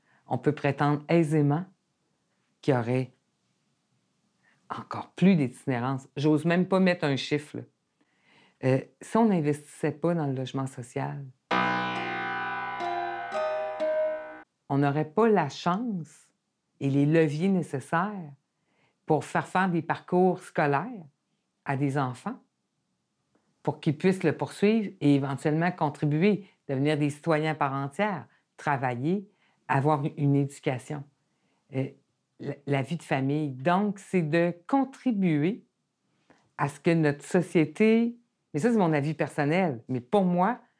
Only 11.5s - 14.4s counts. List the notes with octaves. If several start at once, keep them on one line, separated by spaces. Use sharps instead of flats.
B1 D#6
F4 G4
F4 F5 G5
G4 D#5 A5
D#4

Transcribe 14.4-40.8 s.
on n'aurait pas la chance et les leviers nécessaires pour faire faire des parcours scolaires à des enfants pour qu'ils puissent le poursuivre et éventuellement contribuer, devenir des citoyens par entière, travailler, avoir une éducation, euh, la vie de famille. Donc, c'est de contribuer à ce que notre société, mais ça c'est mon avis personnel, mais pour moi,